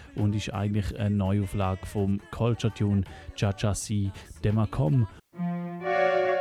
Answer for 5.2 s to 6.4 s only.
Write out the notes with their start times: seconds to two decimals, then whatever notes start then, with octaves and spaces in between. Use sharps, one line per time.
5.35 F3
5.84 F#4 C#5 D5 F5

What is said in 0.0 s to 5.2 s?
und ist eigentlich eine Neuauflage vom Culture Tune Cha Cha Si Demacom.